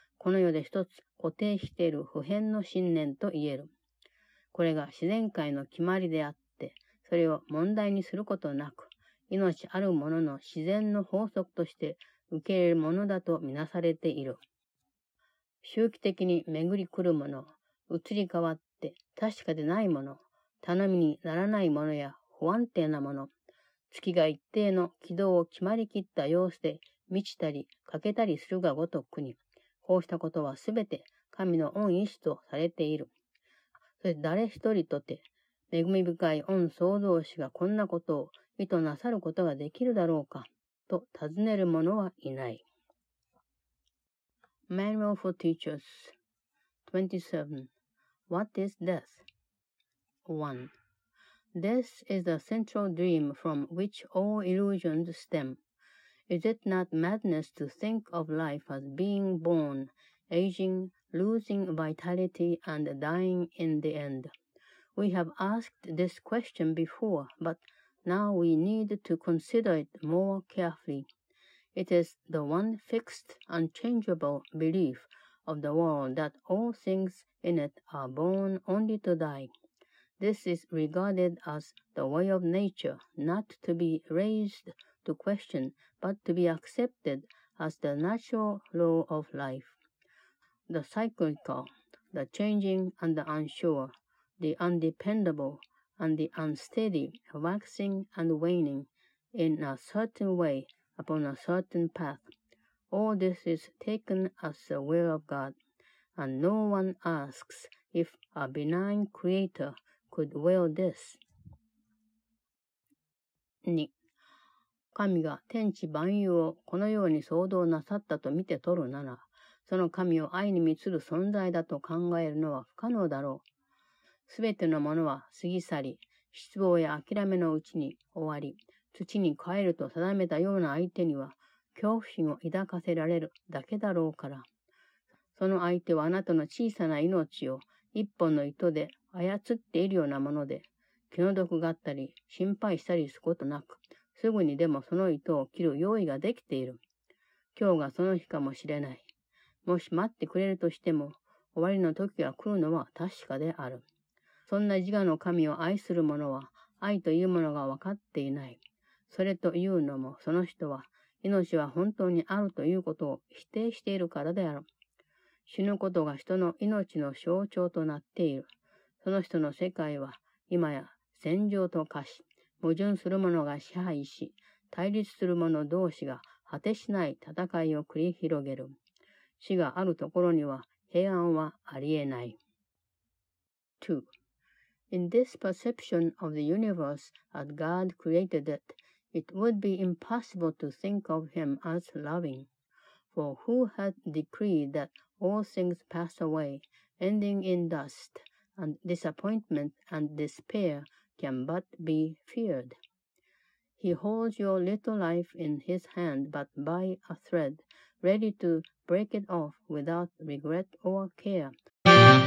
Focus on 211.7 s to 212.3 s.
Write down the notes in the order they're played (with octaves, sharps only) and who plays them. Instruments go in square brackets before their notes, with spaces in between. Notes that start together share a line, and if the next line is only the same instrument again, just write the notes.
[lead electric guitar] F3 [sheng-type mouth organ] G4 D5 G5
[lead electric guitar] A#2
C3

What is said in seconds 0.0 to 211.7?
この世で一つ固定している普遍の信念と言える。これが自然界の決まりであって、それを問題にすることなく、命あるものの自然の法則として受け入れるものだとみなされている。周期的に巡り来るもの、移り変わって確かでないもの、頼みにならないものや不安定なもの、月が一定の軌道を決まりきった様子で満ちたり欠けたりするがごとくに、こうしたことはすべて神の恩意志とされている。そして誰一人とて、恵み深い恩創造主がこんなことを意図なさることができるだろうか、と尋ねる者はいない。Manual for Teachers 27. What is death? 1. This is the central dream from which all illusions stem. Is it not madness to think of life as being born, aging, losing vitality, and dying in the end? We have asked this question before, but now we need to consider it more carefully. It is the one fixed, unchangeable belief of the world that all things in it are born only to die. This is regarded as the way of nature, not to be raised to question, but to be accepted as the natural law of life. The cyclical, the changing and the unsure, the undependable and the unsteady, waxing and waning in a certain way upon a certain path. All this is taken as the will of God, and no one asks if a benign creator could will this. 2. 神が天地万有をこのように創造なさったと見て取るなら、その神を愛に満つる存在だと考えるのは不可能だろう。すべてのものは過ぎ去り、失望や諦めのうちに終わり、土に帰ると定めたような相手には、恐怖心を抱かせられるだけだろうから。その相手はあなたの小さな命を一本の糸で操っているようなもので、気の毒があったり、心配したりすることなく、すぐにでもその糸を切る用意ができている。今日がその日かもしれない。もし待ってくれるとしても、終わりの時が来るのは確かである。そんな自我の神を愛する者は、愛というものが分かっていない。それというのも、その人は、命は本当にあるということを否定しているからである。死ぬことが人の命の象徴となっている。その人の世界は今や戦場と化し、矛盾する者が支配し、対立する者同士が果てしない戦いを繰り広げる。死があるところには平安はありえない。2. In this perception of the universe as God created it, it would be impossible to think of him as loving. For who had decreed that all things pass away, ending in dust, and disappointment and despair can but be feared. He holds your little life in his hand but by a thread, ready to break it off without regret or care,